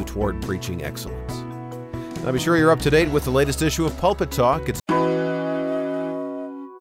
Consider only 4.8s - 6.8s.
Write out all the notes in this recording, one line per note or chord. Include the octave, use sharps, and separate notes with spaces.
E3 C#4 F#4 B4 D#5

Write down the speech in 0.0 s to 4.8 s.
toward preaching excellence. Now be sure you're up to date with the latest issue of Pulpit Talk. It's